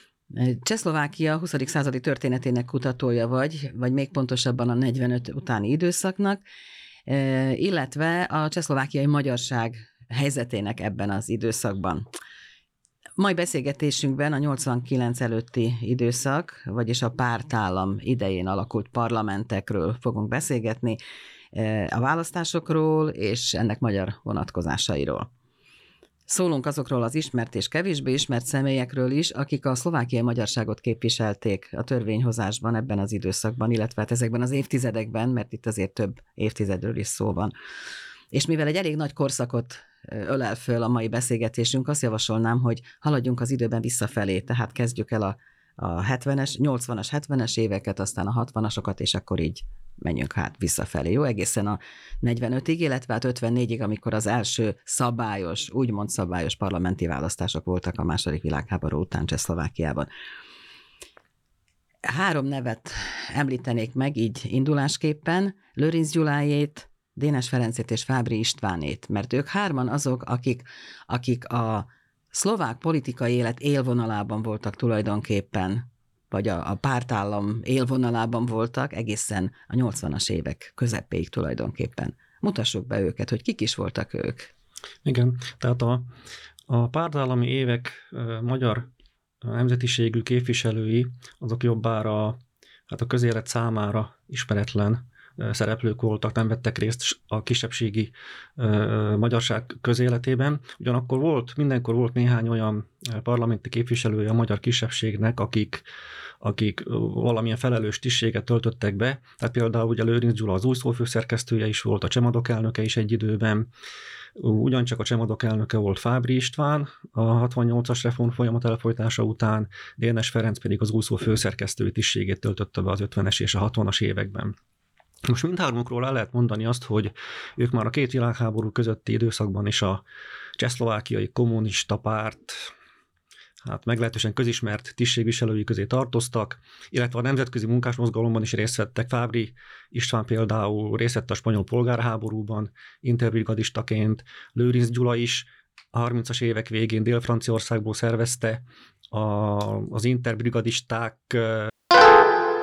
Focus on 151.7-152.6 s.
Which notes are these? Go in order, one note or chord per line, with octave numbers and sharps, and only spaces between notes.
F4 G#4 A4 B4 G5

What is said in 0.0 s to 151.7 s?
Eh, Csehszlovákia 20. századi történetének kutatója vagy, vagy még pontosabban a 45 utáni időszaknak, eh, illetve a csehszlovákiai magyarság helyzetének ebben az időszakban. Mai beszélgetésünkben a 89 előtti időszak, vagyis a pártállam idején alakult parlamentekről fogunk beszélgetni, eh, a választásokról és ennek magyar vonatkozásairól. Szólunk azokról az ismert és kevésbé ismert személyekről is, akik a szlovákiai magyarságot képviselték a törvényhozásban ebben az időszakban, illetve hát ezekben az évtizedekben, mert itt azért több évtizedről is szó van. És mivel egy elég nagy korszakot ölel föl a mai beszélgetésünk, azt javasolnám, hogy haladjunk az időben visszafelé, tehát kezdjük el a, a 70-es, 80-as, 70-es éveket, aztán a 60-asokat, és akkor így menjünk hát visszafelé. Jó, egészen a 45-ig, illetve hát 54-ig, amikor az első szabályos, úgymond szabályos parlamenti választások voltak a második világháború után Csehszlovákiában. Három nevet említenék meg így indulásképpen, Lőrinc Gyulájét, Dénes Ferencét és Fábri Istvánét, mert ők hárman azok, akik, akik a szlovák politikai élet élvonalában voltak tulajdonképpen, vagy a, a pártállam élvonalában voltak egészen a 80-as évek közepéig tulajdonképpen. Mutassuk be őket, hogy kik is voltak ők. Igen, tehát a, a pártállami évek magyar nemzetiségű képviselői, azok jobbára hát a közélet számára ismeretlen szereplők voltak, nem vettek részt a kisebbségi magyarság közéletében. Ugyanakkor volt, mindenkor volt néhány olyan parlamenti képviselője a magyar kisebbségnek, akik, akik valamilyen felelős tisztséget töltöttek be. Tehát például ugye Lőrinc Gyula az új szófőszerkesztője is volt, a Csemadok elnöke is egy időben, Ugyancsak a Csemadok elnöke volt Fábri István a 68-as reform folyamat elfolytása után, Dénes Ferenc pedig az úszó főszerkesztői tisztségét töltötte be az 50-es és a 60-as években. Most mindhármukról el lehet mondani azt, hogy ők már a két világháború közötti időszakban is a csehszlovákiai kommunista párt hát meglehetősen közismert tisztségviselői közé tartoztak, illetve a nemzetközi munkásmozgalomban is részt vettek. Fábri István például részt vett a spanyol polgárháborúban, interbrigadistaként, Lőrinc Gyula is a 30-as évek végén Dél-Franciaországból szervezte a, az interbrigadisták